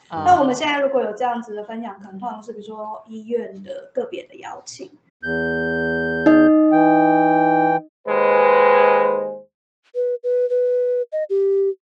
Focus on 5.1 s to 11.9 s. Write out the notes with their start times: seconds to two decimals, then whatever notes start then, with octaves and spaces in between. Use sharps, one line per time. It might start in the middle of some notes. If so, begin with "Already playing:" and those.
5.23 E2 G6
6.26 D#4 D#5
6.72 E3 G5
8.07 D#2 G#3 B4 C5
9.95 B4
10.24 B4
10.50 B4
11.12 D#5
11.30 G4